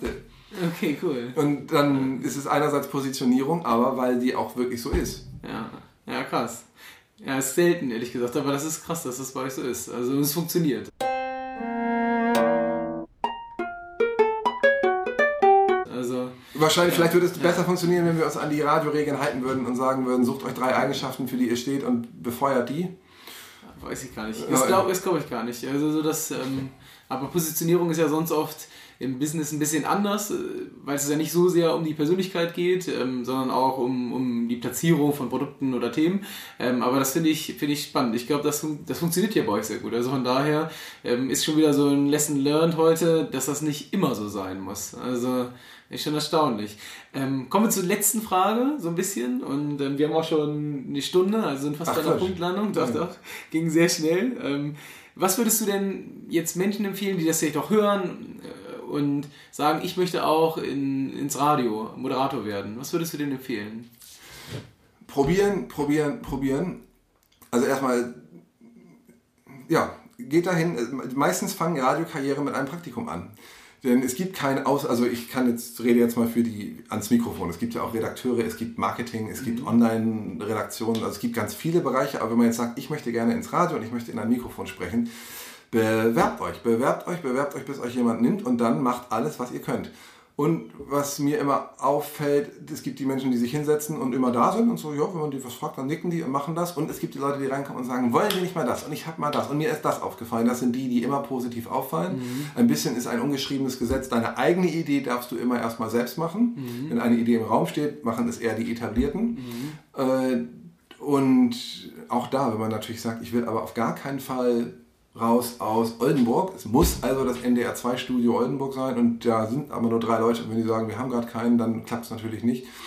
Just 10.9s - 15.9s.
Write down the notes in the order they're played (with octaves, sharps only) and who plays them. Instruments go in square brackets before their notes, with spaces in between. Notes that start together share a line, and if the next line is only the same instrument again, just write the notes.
[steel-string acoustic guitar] C4
[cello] A#3
[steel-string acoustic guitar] E2
[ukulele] A#5
F4
A#4
A4
B5
C#5
F#4
B4
D5
G4
F#4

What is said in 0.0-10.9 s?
denn? Okay, cool. Und dann ist es einerseits Positionierung, aber weil die auch wirklich so ist. Ja, ja, krass. Ja, ist selten, ehrlich gesagt, aber das ist krass, dass das bei euch so ist. Also es funktioniert.